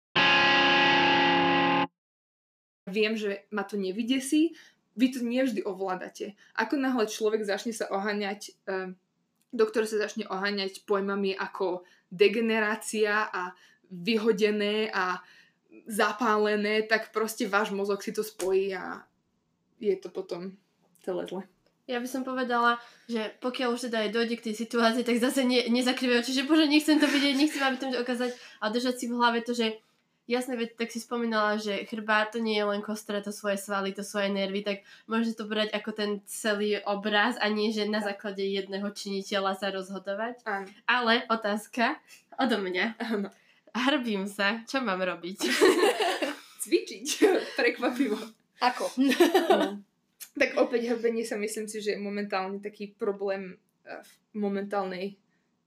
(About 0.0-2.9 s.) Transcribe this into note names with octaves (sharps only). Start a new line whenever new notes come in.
F3 C#4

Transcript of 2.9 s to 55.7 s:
viem, že ma to nevidesí, vy to nevždy ovládate. Ako náhle človek začne sa oháňať, eh, doktor sa začne oháňať pojmami ako degenerácia a vyhodené a zapálené, tak proste váš mozog si to spojí a je to potom celé zle. Ja by som povedala, že pokiaľ už teda aj dojde k tej situácii, tak zase ne, nezakrývaj oči, že bože, nechcem to vidieť, nechcem, aby to ukázať a držať si v hlave to, že jasné, veď tak si spomínala, že chrbát to nie je len kostra, to svoje svaly, to svoje nervy, tak môže to brať ako ten celý obraz a nie, že na základe jedného činiteľa sa rozhodovať. Áno. Ale otázka odo mňa. Áno. Hrbím sa. Čo mám robiť? Cvičiť. Prekvapivo. Ako? No. Tak opäť hrbenie sa myslím si, že je momentálne taký problém eh, v momentálnej